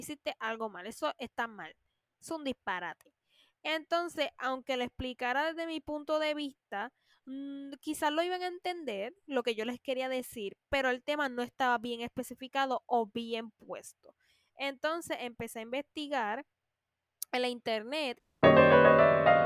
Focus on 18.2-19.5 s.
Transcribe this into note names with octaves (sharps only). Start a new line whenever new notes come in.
F#2 D#3 G3 A#3 C#5 D#5
C5 D5
B4 C#5
C#5 D#5
D5 E5
D#5 F5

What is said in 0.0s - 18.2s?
hiciste algo mal, eso está mal. Es un disparate. Entonces, aunque le explicara desde mi punto de vista, Mm, quizás lo iban a entender lo que yo les quería decir, pero el tema no estaba bien especificado o bien puesto. Entonces empecé a investigar en la internet